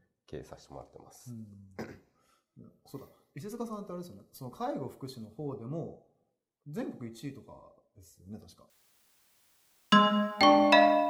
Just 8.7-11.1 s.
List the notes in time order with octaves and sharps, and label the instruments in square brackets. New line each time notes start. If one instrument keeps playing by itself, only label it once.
[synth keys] G#3 [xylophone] C6 E6 G#6
[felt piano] D4 [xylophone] G5 C#6
[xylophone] D#5 F5 B5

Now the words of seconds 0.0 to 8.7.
経営させてもらってます。うん。そうだ。伊勢塚さんってあれですよね。その介護福祉の方でも 全国1位とかですよね確か。